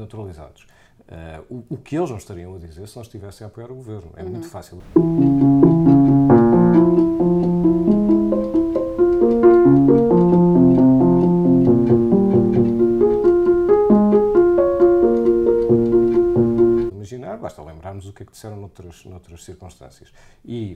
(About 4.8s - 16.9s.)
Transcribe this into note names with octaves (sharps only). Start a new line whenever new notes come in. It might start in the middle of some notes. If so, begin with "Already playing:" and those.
E3
C#3
C#3
E3
C#3
C#3
A#2
F3
E4
E4
F3
F3
E4
G#3
E4
C5
E4
C5
F4
A#3
F4
C#3
A#3
F3
F3
C3
C3
F3
F3
C3
A#2
A#2
G3
A#2
A#2
F4
G#4
F4
F4
G#4
G#3
G#4
F4
C#5
F4
A#3
F4
A#4
A#2
F4
F4
A#2
F4